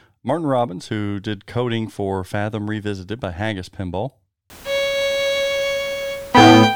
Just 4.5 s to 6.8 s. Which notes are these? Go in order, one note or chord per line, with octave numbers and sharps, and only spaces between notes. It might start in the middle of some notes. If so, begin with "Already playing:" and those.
C#5
A2 B3 G5